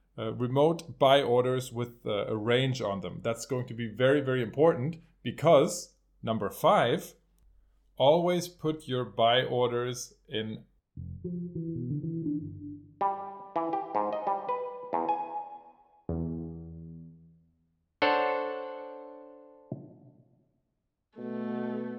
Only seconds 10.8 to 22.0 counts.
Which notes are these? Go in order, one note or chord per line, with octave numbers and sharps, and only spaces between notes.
F1
F3
E3
B2
D3
E3
D4
G1
G3
E3
G4
G#2
D#5
G3
B4
E2
G#5
E2
D4 A4 C5 C#5 F#5
B2 A3